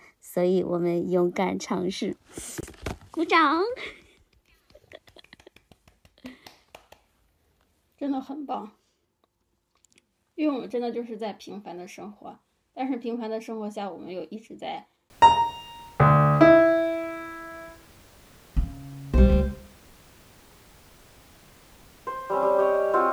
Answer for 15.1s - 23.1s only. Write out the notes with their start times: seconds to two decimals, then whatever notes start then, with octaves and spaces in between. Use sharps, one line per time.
15.22 A#5
16.00 D2
16.41 E4
18.56 C#3 C#4
19.14 B1 G3 C#4 C5
19.29 C#2 A3
22.07 C5
22.30 G3 C4 C#4
22.43 G3
22.58 G4 C#5 D#5
22.94 C4 F4 F#4